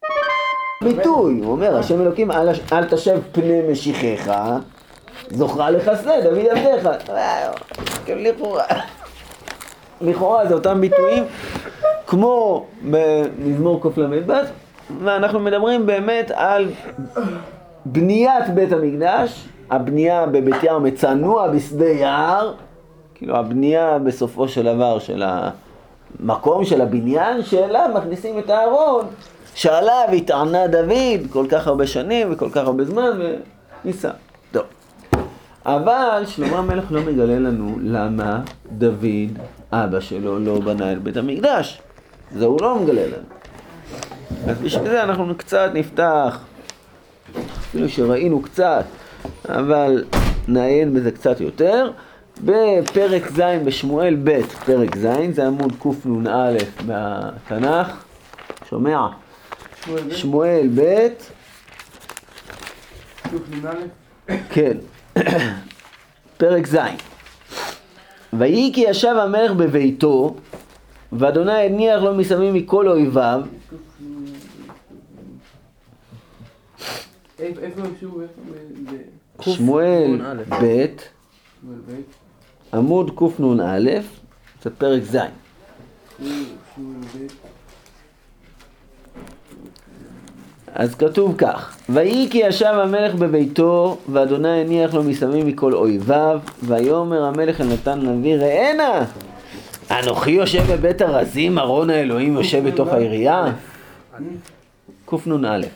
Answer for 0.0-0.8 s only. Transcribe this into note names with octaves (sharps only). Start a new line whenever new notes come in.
D#5
C#6
D5
G6
C6